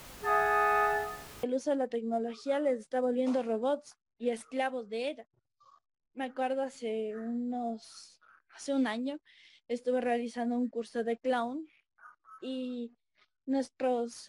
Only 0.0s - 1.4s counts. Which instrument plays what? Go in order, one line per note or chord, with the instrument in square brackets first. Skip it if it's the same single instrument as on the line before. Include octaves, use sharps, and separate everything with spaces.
[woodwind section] G#4 E5 F#5 G#5 A5 D#6